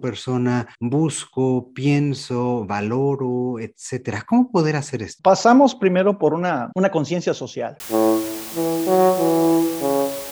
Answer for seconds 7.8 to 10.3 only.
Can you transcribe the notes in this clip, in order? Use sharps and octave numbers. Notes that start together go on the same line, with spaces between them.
A2
E3
F#3
E3
C#3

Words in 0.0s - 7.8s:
persona busco, pienso, valoro, etcétera. ¿Cómo poder hacer esto? Pasamos primero por una, una conciencia social.